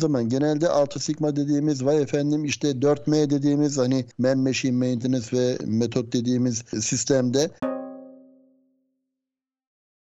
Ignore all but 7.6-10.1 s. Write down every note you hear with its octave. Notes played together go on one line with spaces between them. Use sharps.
C4 C#5 D#5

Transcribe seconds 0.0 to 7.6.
zaman genelde 6 sigma dediğimiz vay efendim işte 4M dediğimiz hani man machine maintenance ve metot dediğimiz sistemde